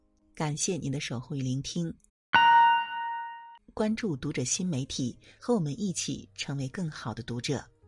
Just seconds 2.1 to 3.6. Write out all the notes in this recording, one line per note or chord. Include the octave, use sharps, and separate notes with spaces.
A#5 F#6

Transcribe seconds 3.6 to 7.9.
关注读者新媒体，和我们一起成为更好的读者。